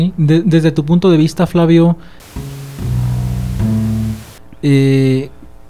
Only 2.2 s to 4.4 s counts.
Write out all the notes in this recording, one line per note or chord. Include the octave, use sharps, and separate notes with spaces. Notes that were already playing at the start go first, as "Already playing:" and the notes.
C#3
F#1 B1
C#2 A2